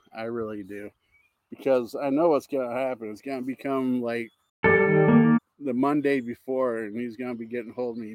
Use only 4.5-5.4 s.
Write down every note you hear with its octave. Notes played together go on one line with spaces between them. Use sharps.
G3 A4
D#3
A#3